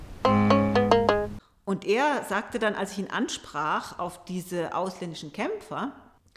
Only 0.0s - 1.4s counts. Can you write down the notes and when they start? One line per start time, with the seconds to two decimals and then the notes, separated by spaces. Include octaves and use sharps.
0.25 G#2 C4
0.50 C#4
0.75 B3
0.91 A#3
1.09 G#3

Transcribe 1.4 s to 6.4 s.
Und er sagte dann, als ich ihn ansprach auf diese ausländischen Kämpfer,